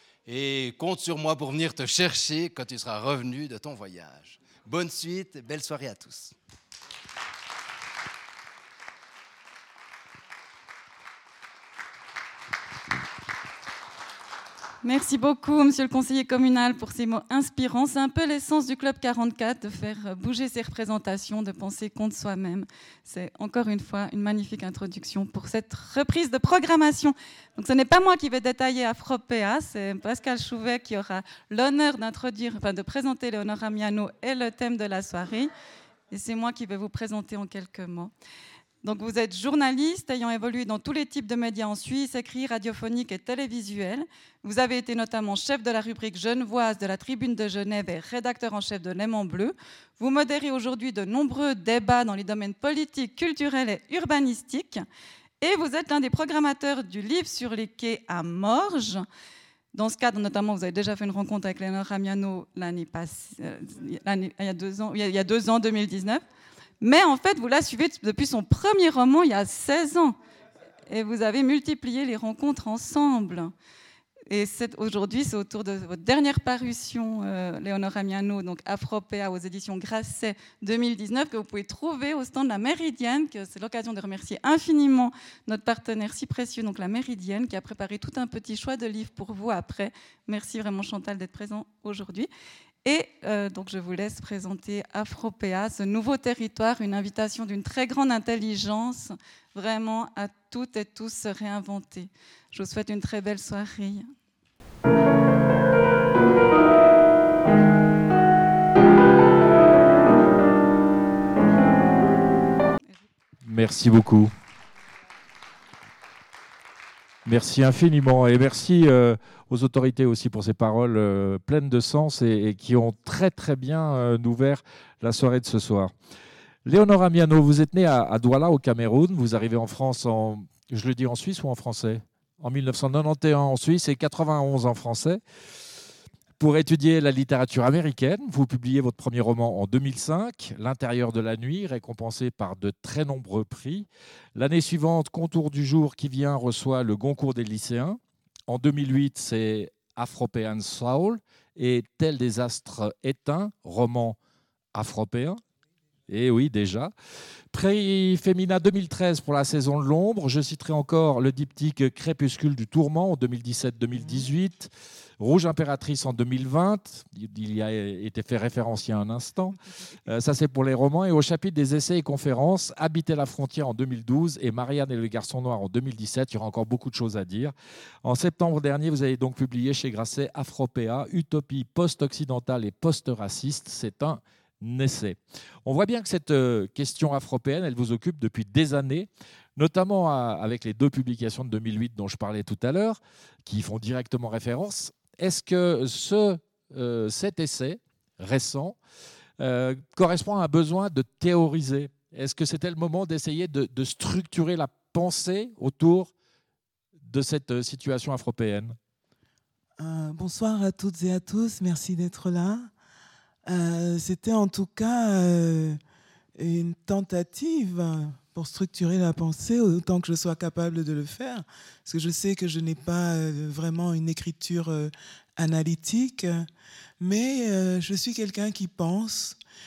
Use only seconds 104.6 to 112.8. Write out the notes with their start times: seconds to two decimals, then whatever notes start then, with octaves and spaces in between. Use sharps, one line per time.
104.84 C#3 E3 A3 A#4
105.06 C#5
105.28 C5
105.50 C5
105.61 B4
105.73 A#4
105.84 B4
106.14 A#2 F#3 A#3 B4
106.36 A#4
106.51 D#4
106.58 E4
107.45 D#3 G#3
108.10 F#4
108.75 C#3 F3 G#3 G4
108.98 B4
109.19 A4
109.41 E4
109.57 D#4
109.73 C#4
109.90 D4
110.06 A#2 G3 A#3 D#4
110.39 D4
111.36 A2 E3 G#3 C#4
111.58 C4
111.80 F#4
112.02 G4
112.60 D5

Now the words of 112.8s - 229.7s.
Merci beaucoup. Merci infiniment et merci euh, aux autorités aussi pour ces paroles euh, pleines de sens et, qui ont très très bien ouvert la soirée de ce soir. Léonora Miano, vous êtes née à, à Douala au Cameroun, vous arrivez en France en je le dis en Suisse ou en français? En 1991 en Suisse et 91 en français. Pour étudier la littérature américaine, vous publiez votre premier roman en 2005, L'intérieur de la nuit, récompensé par de très nombreux prix. L'année suivante, Contour du jour qui vient reçoit le Goncourt des lycéens. En 2008, c'est Afropéan Soul et Tel des astres éteints, roman afropéen. Et eh oui, déjà. Prix Femina 2013 pour la saison de l'ombre. Je citerai encore le diptyque Crépuscule du tourment en 2017-2018. Rouge impératrice en 2020. Il y a été fait référence il y a un instant. Euh, ça, c'est pour les romans. Et au chapitre des essais et conférences, Habiter la frontière en 2012 et Marianne et le garçon noir en 2017. Il y aura encore beaucoup de choses à dire. En septembre dernier, vous avez donc publié chez Grasset Afropéa, Utopie post-occidentale et post-raciste. C'est un on voit bien que cette euh, question afropéenne, elle vous occupe depuis des années, notamment avec les deux publications de 2008 dont je parlais tout à l'heure, qui font directement référence. Est-ce que ce, euh, cet essai récent euh, correspond à un besoin de théoriser? Est-ce que c'était le moment d'essayer de, de, structurer la pensée autour de cette situation afropéenne? Bonsoir à toutes et à tous, merci d'être là. Euh, c'était en tout cas euh, une tentative pour structurer la pensée autant que je sois capable de le faire, parce que je sais que je n'ai pas euh, vraiment une écriture analytique, mais je suis quelqu'un qui pense,